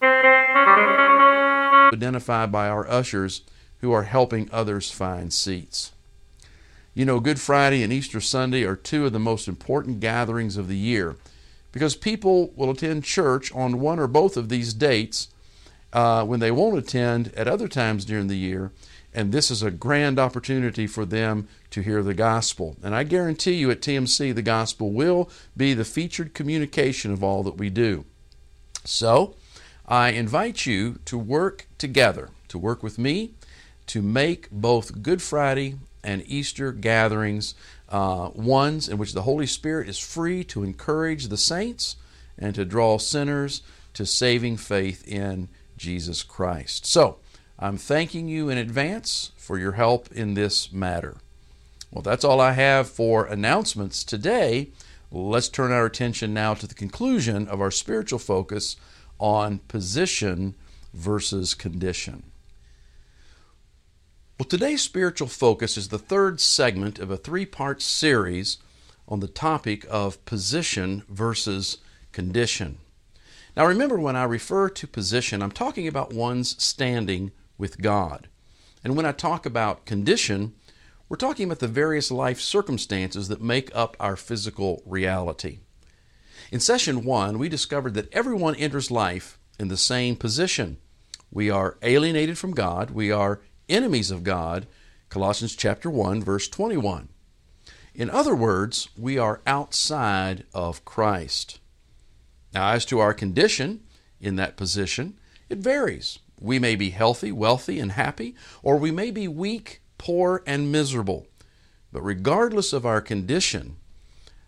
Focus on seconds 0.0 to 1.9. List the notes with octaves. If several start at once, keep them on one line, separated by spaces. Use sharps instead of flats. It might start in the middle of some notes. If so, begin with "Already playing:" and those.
C4
C4
C#4
G3
G#3
C#4
C#4
C#4
C#4
C#4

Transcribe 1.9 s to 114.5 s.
identify by our ushers who are helping others find seats. You know, Good Friday and Easter Sunday are two of the most important gatherings of the year because people will attend church on one or both of these dates uh, when they won't attend at other times during the year and this is a grand opportunity for them to hear the gospel. And I guarantee you at TMC, the gospel will be the featured communication of all that we do. So, I invite you to work together, to work with me, to make both Good Friday and Easter gatherings uh, ones in which the Holy Spirit is free to encourage the saints and to draw sinners to saving faith in Jesus Christ. So, I'm thanking you in advance for your help in this matter. Well, that's all I have for announcements today. Let's turn our attention now to the conclusion of our spiritual focus on position versus condition. Well, today's spiritual focus is the third segment of a three part series on the topic of position versus condition. Now, remember, when I refer to position, I'm talking about one's standing with God. And when I talk about condition, we're talking about the various life circumstances that make up our physical reality. In session one, we discovered that everyone enters life in the same position. We are alienated from God, we are enemies of God, Colossians chapter 1 verse 21. In other words, we are outside of Christ. Now, as to our condition in that position, it varies. We may be healthy, wealthy, and happy, or we may be weak, poor, and miserable. But regardless of our condition,